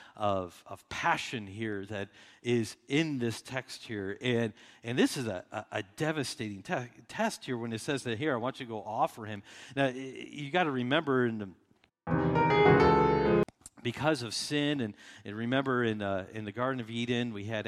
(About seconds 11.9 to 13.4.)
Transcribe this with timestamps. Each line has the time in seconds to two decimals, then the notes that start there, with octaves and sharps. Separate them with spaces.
12.07 E2 C3 D#3
12.35 A#4
12.50 G#4
12.65 C#2 C#3 E3 G#3 F#4
12.80 A4
13.25 F3 G#3